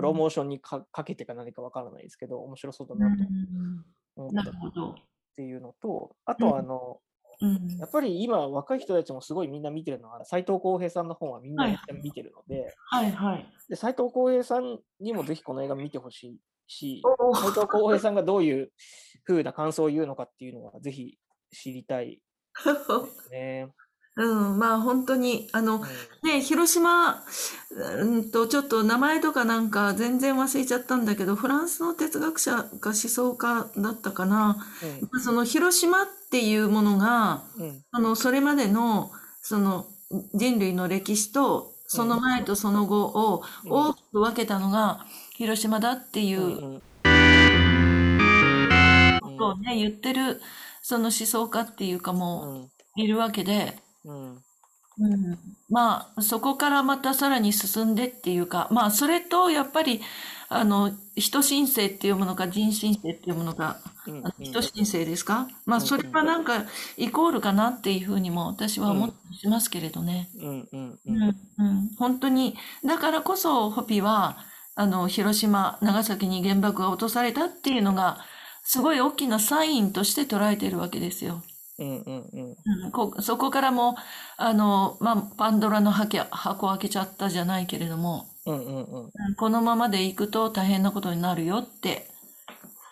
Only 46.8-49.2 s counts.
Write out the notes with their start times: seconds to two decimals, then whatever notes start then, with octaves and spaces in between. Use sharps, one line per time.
47.05 E2 B3 D4 G4 B5
47.53 F2
48.19 G#3 D#4 D6
48.42 C#3 A#4
48.70 F2 F#5 C6 E6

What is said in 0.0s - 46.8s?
プロモーションにかかけてか何かわからないですけど、面白そうだなと思ったっ。ていうのと、あとはあの、うん。やっぱり今若い人たちもすごいみんな見てるのは、斎藤浩平さんの本はみんな見てるので、はいはい。藤浩平さんにもぜひこの映画見てほしいし、お斎藤浩平さんがどういう風な感想を言うのかっていうのはぜひ知りたいね。うん、まあ本当に、あのうん、ね、広島、うんと、ちょっと名前とかなんか全然忘れちゃったんだけど、フランスの哲学者か思想家だったかな。その広島っていうものが、うん。うんあの、それまでの、その人類の歴史と、その前とその後をうん。大きく分けたのが広島だっていうんうんううん。